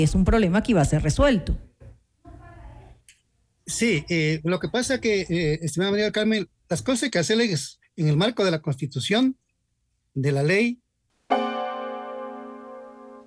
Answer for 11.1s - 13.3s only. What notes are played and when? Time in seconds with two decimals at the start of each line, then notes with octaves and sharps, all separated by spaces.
11.30 A#3 C4 G#4 D5 F#5 G5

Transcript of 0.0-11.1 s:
es un problema que iba a ser resuelto. Sí, eh, lo que pasa que, eh, estimada María Carmen, las cosas hay que hacerlas en el marco de la Constitución, de la ley